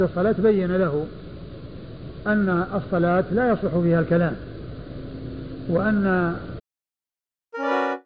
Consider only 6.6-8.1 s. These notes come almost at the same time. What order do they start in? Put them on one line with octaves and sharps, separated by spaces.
A#4 C#4 D5 B4 F#4